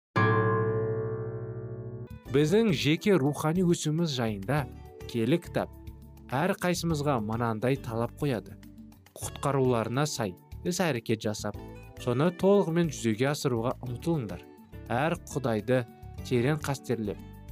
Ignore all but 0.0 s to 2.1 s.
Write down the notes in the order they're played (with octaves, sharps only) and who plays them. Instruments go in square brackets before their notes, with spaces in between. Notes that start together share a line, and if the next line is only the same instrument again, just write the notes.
[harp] B1 A2 C#5 C6 D6 G#6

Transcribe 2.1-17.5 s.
Біздің жеке рухани өсуіміз жайында келі кітап әр қайсымызға мынандай талап қояды. Құтқаруларына сай іс әрекет жасап соны толығымен жүзеге асыруға ұмтылыңдар. Әр құдайды терең қастерлеп